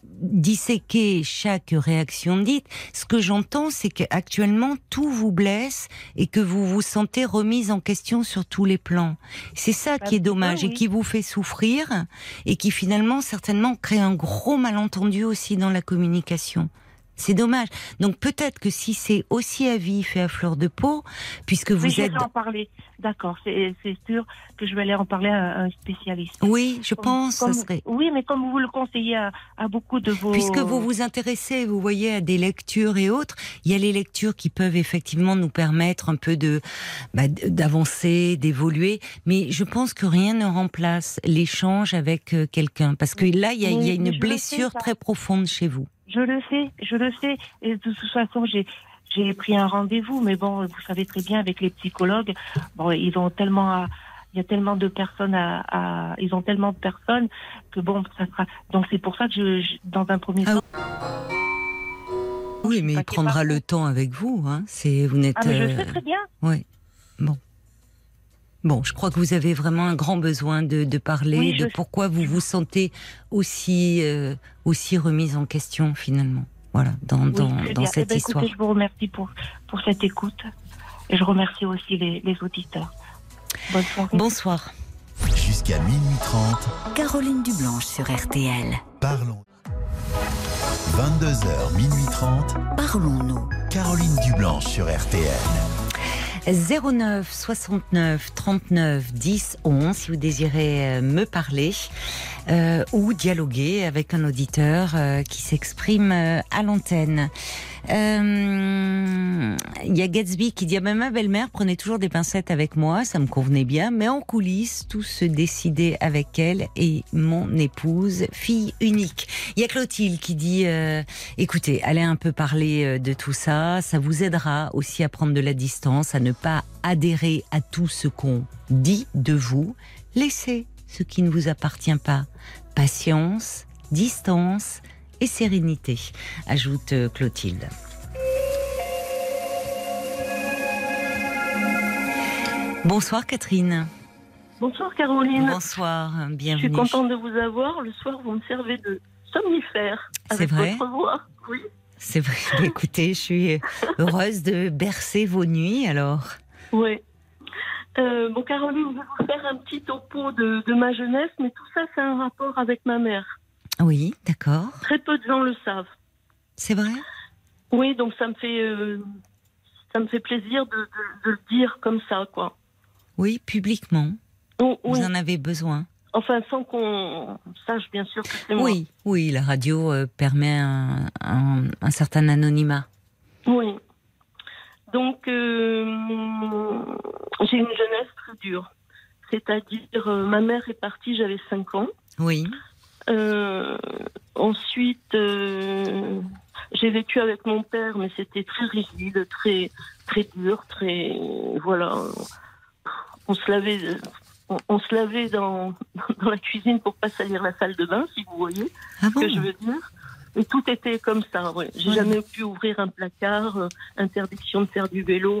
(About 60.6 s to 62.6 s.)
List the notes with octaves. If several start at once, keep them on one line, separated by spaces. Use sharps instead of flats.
C2 F2 A#2 D#3 F5
B2 D#3 E3 C4 C#4 D#7
C#4 F#4 D#5 A#5 C6 D7
B5
F#2 B2